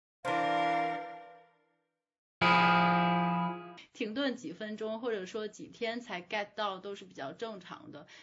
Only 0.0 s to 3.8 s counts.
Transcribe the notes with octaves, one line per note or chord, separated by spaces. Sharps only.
E3 D4 A#4 C5 F5
F3 E4 G#4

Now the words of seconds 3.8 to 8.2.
停顿几分钟或者说几天才 get 到，都是比较正常的，